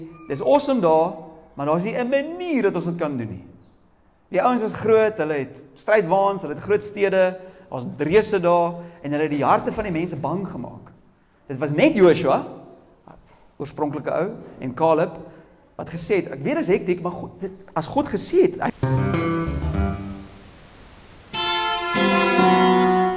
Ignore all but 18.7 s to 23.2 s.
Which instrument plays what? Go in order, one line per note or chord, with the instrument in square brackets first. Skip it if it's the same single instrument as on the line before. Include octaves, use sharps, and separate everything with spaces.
[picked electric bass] C3
G2
E3
C#2
D#2
G2
[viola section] F4 [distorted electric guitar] A4
[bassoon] F3 [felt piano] G3 [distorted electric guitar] B3
[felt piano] F#3 [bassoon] F#4